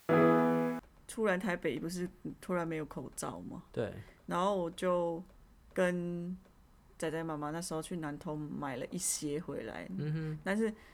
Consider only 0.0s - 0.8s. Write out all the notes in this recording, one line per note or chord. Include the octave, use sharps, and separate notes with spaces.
E3 B3 E4 G#4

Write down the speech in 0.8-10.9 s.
突然台北不是突然没有口罩嘛，对，然后我就跟仔仔妈妈那时候去南投买了一些回来，嗯哼，但是